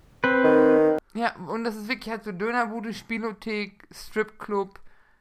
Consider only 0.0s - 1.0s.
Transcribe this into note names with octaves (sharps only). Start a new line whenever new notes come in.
C4 B4
D#3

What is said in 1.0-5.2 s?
Ja, und das ist wirklich halt so Dönerbude, Spielothek, Stripclub,